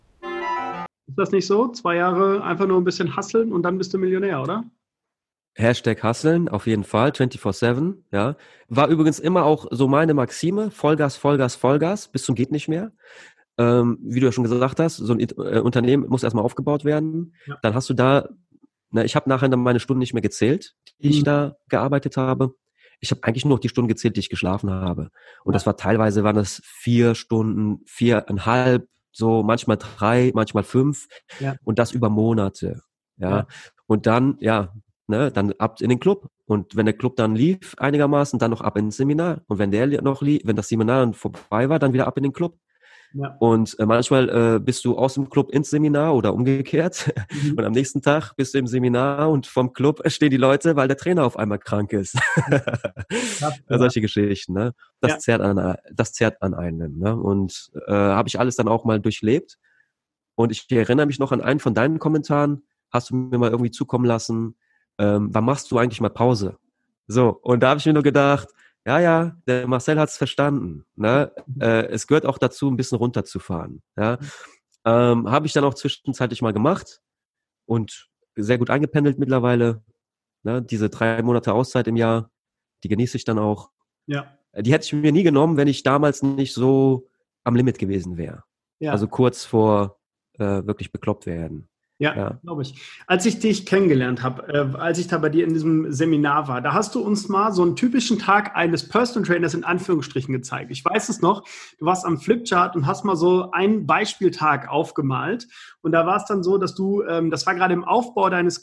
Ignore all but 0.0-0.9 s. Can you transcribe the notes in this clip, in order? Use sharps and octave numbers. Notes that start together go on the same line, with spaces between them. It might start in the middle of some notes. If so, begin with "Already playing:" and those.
G3 C4 F4
F4 E5 A5 B5
F#2 A#2 C4 F#5 G5 E6
F3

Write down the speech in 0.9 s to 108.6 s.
Ist das nicht so? Zwei Jahre einfach nur ein bisschen hasseln und dann bist du Millionär, oder? Hashtag Hasseln, auf jeden Fall, 24-7, ja. War übrigens immer auch so meine Maxime, Vollgas, Vollgas, Vollgas, bis zum geht nicht mehr. Ähm, wie du ja schon gesagt hast, so ein äh, Unternehmen muss erstmal aufgebaut werden. Ja. Dann hast du da na, ich habe nachher dann meine Stunden nicht mehr gezählt, die mhm. ich da gearbeitet habe. Ich habe eigentlich nur noch die Stunden gezählt, die ich geschlafen habe. Und das war teilweise waren das vier Stunden, viereinhalb, so manchmal drei, manchmal fünf. Ja. Und das über Monate. Ja. ja. Und dann, ja, ne, dann ab in den Club. Und wenn der Club dann lief einigermaßen, dann noch ab ins Seminar. Und wenn der noch lief, wenn das Seminar dann vorbei war, dann wieder ab in den Club. Ja. Und äh, manchmal äh, bist du aus dem Club ins Seminar oder umgekehrt. Mhm. Und am nächsten Tag bist du im Seminar und vom Club stehen die Leute, weil der Trainer auf einmal krank ist. ja, Solche Geschichten, ne? Das ja. zerrt an, das zerrt an einem, ne? Und äh, habe ich alles dann auch mal durchlebt. Und ich erinnere mich noch an einen von deinen Kommentaren, hast du mir mal irgendwie zukommen lassen, ähm, wann machst du eigentlich mal Pause? So, und da habe ich mir nur gedacht, ja, ja, der Marcel hat's verstanden. Ne? Mhm. Äh, es gehört auch dazu, ein bisschen runterzufahren. Ja? Ähm, habe ich dann auch zwischenzeitlich mal gemacht und sehr gut eingependelt mittlerweile. Ne? Diese drei Monate Auszeit im Jahr, die genieße ich dann auch. Ja. Die hätte ich mir nie genommen, wenn ich damals nicht so am Limit gewesen wäre. Ja. Also kurz vor äh, wirklich bekloppt werden. Ja, ja. glaube ich. Als ich dich kennengelernt habe, äh, als ich da bei dir in diesem Seminar war, da hast du uns mal so einen typischen Tag eines Personal Trainers in Anführungsstrichen gezeigt. Ich weiß es noch, du warst am Flipchart und hast mal so einen Beispieltag aufgemalt. Und da war es dann so, dass du, ähm, das war gerade im Aufbau deines